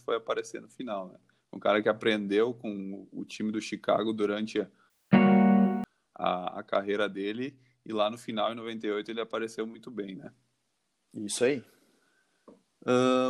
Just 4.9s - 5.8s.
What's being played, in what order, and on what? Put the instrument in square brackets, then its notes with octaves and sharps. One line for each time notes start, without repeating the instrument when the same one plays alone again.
[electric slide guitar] G3 A#3 F#4 C#5 F#5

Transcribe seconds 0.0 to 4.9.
foi aparecer no final, né? Um cara que aprendeu com o time do Chicago durante